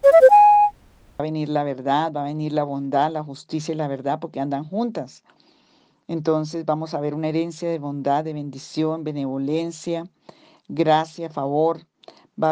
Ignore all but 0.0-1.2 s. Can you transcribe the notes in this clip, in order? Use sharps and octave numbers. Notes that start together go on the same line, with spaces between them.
C#5
E5
C5
G#5